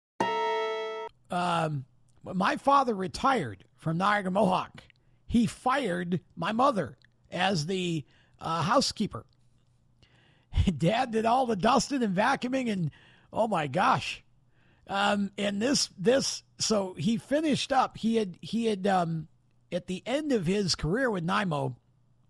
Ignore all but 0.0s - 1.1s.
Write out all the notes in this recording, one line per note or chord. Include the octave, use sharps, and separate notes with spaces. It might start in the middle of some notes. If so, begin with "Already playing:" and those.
A4 E5 A#5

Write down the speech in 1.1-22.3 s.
um, when my father retired from Niagara Mohawk, he fired my mother as the uh, housekeeper. Dad did all the dusting and vacuuming, and oh my gosh, um, and this this so he finished up. He had he had um, at the end of his career with NiMo,